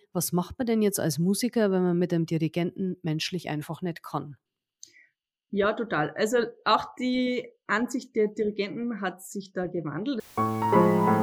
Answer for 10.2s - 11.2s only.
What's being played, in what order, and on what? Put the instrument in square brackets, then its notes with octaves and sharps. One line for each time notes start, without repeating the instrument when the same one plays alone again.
[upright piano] A2 C#6
A#5
F3 G#3 B5
A2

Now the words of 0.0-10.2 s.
Was macht man denn jetzt als Musiker, wenn man mit einem Dirigenten menschlich einfach nicht kann? Ja, total. Also auch die Ansicht der Dirigenten hat sich da gewandelt.